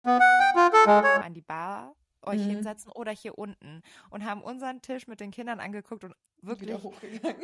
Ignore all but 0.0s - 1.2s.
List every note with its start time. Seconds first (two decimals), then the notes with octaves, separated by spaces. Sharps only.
0.06 B3
0.20 F#5
0.40 G5
0.56 F4
0.73 A4
0.87 G#3
1.04 C#5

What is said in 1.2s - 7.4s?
an die Bar euch Mhm. hinsetzen oder hier unten und haben unseren Tisch mit den Kindern angeguckt und wirklich